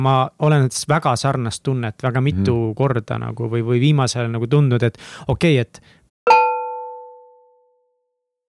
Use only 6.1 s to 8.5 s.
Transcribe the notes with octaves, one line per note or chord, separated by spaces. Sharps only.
B4 A5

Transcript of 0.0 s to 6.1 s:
ma olen väga sarnast tunnet väga mitu mm. korda nagu või, või viimasel ajal nagu tundnud, et okei okay,, et